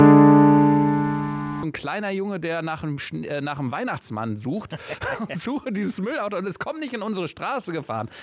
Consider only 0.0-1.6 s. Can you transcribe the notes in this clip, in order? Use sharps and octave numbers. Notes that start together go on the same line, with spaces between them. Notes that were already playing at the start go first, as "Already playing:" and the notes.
Already playing: D3 G#3 D4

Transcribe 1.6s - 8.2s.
ein kleiner Junge, der nach einem, äh, nach einem Weihnachtsmann sucht. suche dieses Müllauto und es kommt nicht in unsere Straße gefahren.